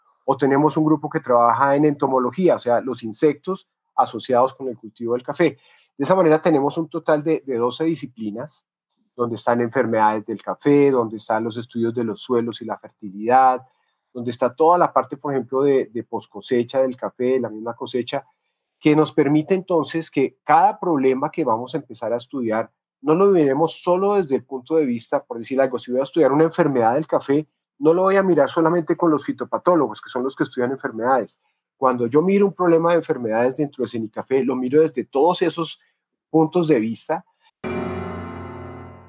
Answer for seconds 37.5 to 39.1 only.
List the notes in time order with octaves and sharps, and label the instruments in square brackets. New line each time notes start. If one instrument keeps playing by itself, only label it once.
[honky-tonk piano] F#1 F2 C3 F3 F#3 D7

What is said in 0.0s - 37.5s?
O tenemos un grupo que trabaja en entomología, o sea, los insectos asociados con el cultivo del café. De esa manera tenemos un total de, de 12 disciplinas, donde están enfermedades del café, donde están los estudios de los suelos y la fertilidad, donde está toda la parte, por ejemplo, de, de post cosecha del café, la misma cosecha, que nos permite entonces que cada problema que vamos a empezar a estudiar no lo veremos solo desde el punto de vista, por decir algo, si voy a estudiar una enfermedad del café, no lo voy a mirar solamente con los fitopatólogos, que son los que estudian enfermedades, cuando yo miro un problema de enfermedades dentro de Cenicafé, lo miro desde todos esos puntos de vista,